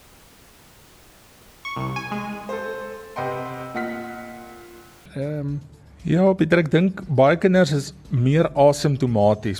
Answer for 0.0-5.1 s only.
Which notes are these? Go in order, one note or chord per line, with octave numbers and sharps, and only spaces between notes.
C#6
C2
G#5
G#3
A4 C5
C3 B4 D#5 F#5 G5 C6
A#2 D#5 F#5 F6 B6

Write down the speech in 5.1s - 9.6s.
Ehm um, Ja, Pieter, ek dink baie kinders is meer asymptomaties.